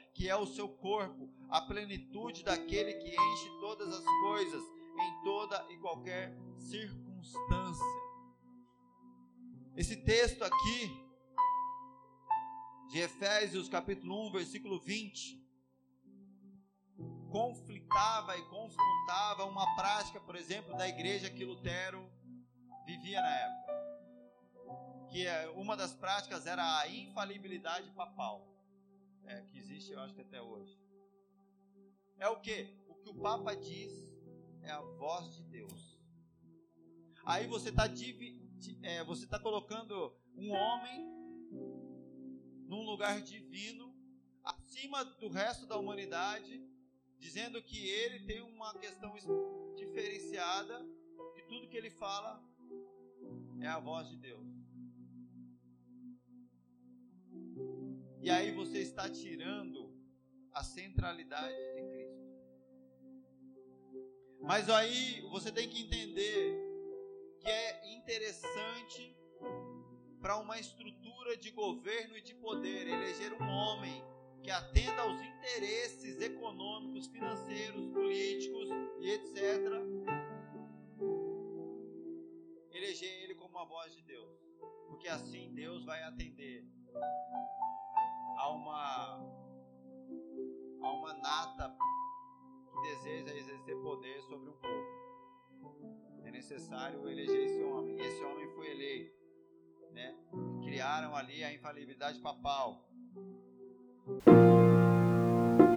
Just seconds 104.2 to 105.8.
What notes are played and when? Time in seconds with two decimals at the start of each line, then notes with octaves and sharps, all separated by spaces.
104.27 A#2 F3 A#3 F4
105.59 F4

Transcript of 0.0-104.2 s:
que é o seu corpo, a plenitude daquele que enche todas as coisas em toda e qualquer circunstância. Esse texto aqui, de Efésios capítulo 1, versículo 20, conflitava e confrontava uma prática, por exemplo, da igreja que Lutero vivia na época. Que é, uma das práticas era a infalibilidade papal, é, que existe, eu acho que até hoje. É o que? O que o Papa diz é a voz de Deus. Aí você está é, você está colocando um homem num lugar divino, acima do resto da humanidade, dizendo que ele tem uma questão diferenciada, que tudo que ele fala é a voz de Deus. E aí você está tirando a centralidade de Cristo. Mas aí você tem que entender que é interessante para uma estrutura de governo e de poder eleger um homem que atenda aos interesses econômicos, financeiros, políticos e etc. Eleger ele como a voz de Deus, porque assim Deus vai atender a uma a uma nata que deseja exercer poder sobre um povo é necessário eleger esse homem. E esse homem foi eleito. Né? Criaram ali a infalibilidade papal.